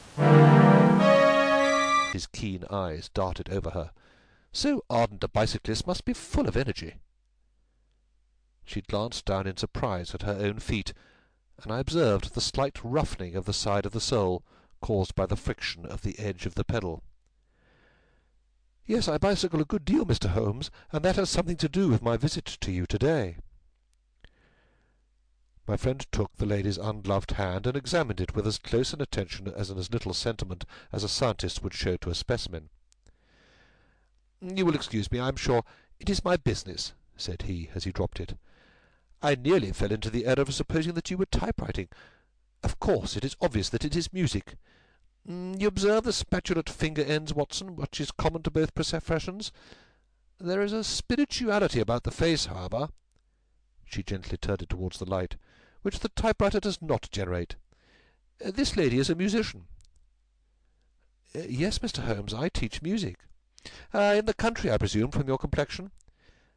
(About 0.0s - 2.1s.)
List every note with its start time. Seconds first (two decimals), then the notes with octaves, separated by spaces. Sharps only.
0.17 D3 E3 G3 A#3
0.98 C#4 C#5 D#5
1.58 D6 B6